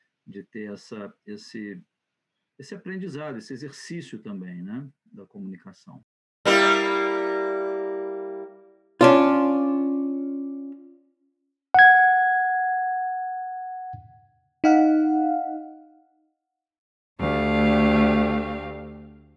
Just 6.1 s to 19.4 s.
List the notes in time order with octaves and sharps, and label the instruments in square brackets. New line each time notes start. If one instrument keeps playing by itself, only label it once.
[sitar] G3 A#3 E4
[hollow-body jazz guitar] C#4 D4 F4
[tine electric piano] F#5 G#6
[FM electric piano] D#4 F5 F#5
[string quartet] D2 A3 G4 F5